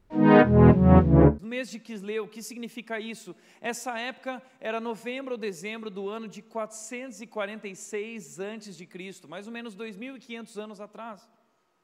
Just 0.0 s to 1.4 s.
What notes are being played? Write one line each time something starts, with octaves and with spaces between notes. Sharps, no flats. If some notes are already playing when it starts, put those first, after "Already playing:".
D#3 G#3 B3 D#4
E2 B2 G#3
E2 C#3 F#3
D2 C#3 E3